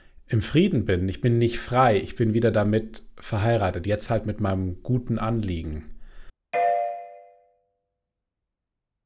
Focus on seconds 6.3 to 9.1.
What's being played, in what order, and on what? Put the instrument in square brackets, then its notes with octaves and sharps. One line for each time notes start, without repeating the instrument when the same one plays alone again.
[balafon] B4 D5 F5